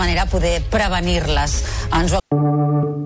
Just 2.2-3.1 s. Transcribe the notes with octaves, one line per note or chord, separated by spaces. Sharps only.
D3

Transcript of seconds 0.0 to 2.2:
manera poder prevenir-les. Ens ho